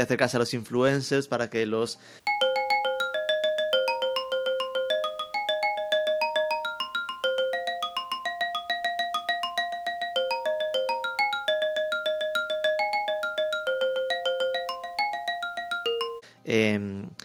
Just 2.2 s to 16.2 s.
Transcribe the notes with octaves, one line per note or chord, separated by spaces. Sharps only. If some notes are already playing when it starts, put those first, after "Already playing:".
G#5
C5
G#5
G#5
C5
F6
D#5
D#5
D#5
D#5
C5
A#5
C5
C6
C5
C5
C6
C5
D#5
D#6
D#6
G#5
D#5
G#5
D#5
D#5
D#5
A#5
D#5
A#5
F6
C6
F6
C6
C5
C5
F5
F5
D#6
C6
C6
F5
F5
D#6
F5
F5
F5
D#6
F5
C6
F5
F5
F5
F5
C5
A#5
D#5
D#5
C5
A#5
F6
G#5
F6
D#5
D#5
D#5
F6
D#5
D#5
F6
D#5
D#5
G#5
G#5
D#5
F6
D#5
F6
C5
C5
C5
F5
C5
C5
F5
C6
F5
G#5
F5
F5
F6
F5
F6
A#4
C6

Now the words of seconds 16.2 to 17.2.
eh,